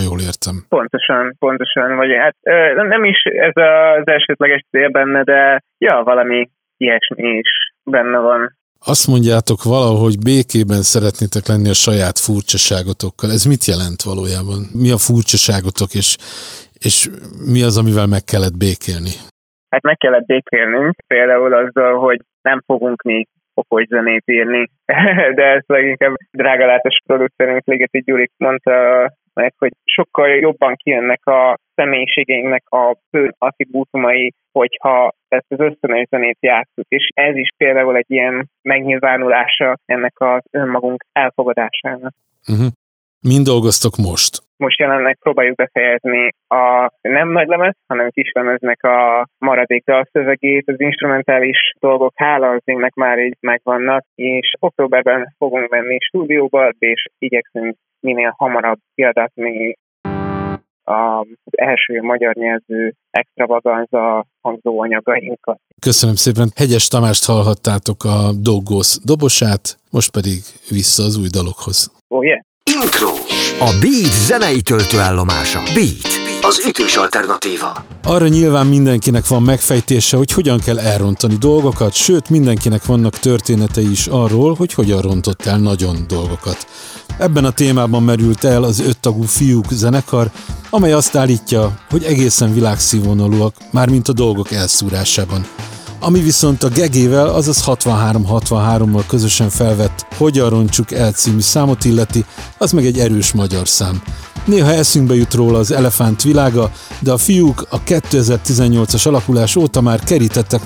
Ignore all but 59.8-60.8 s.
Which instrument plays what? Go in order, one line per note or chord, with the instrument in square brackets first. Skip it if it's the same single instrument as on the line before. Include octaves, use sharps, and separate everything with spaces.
[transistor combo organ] E2 G2 D3 G3